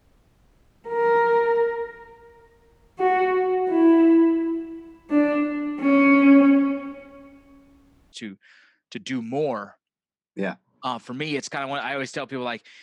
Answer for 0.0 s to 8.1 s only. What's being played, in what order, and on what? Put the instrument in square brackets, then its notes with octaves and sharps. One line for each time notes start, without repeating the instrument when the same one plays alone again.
[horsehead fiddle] A#4
F#4
E4
D4
C#4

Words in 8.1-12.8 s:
to to do more. Yeah. Uh, for me, it's kind of what I always tell people like,